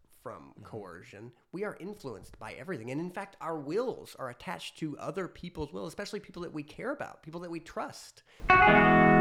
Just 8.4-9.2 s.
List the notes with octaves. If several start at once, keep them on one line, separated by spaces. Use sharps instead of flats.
F#4
G#4
E3 G#3 B3
F#4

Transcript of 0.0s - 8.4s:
from coercion. We are influenced by everything, and in fact, our wills are attached to other people's will, especially people that we care about, people that we trust.